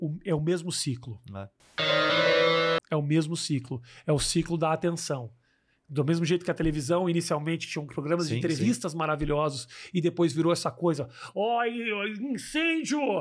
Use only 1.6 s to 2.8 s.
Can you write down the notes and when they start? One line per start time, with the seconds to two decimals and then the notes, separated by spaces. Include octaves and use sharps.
1.79 D#3 C#5 D#5
1.89 C5 D5
2.00 D5
2.09 E3 C#5
2.17 C5
2.25 B4 C#5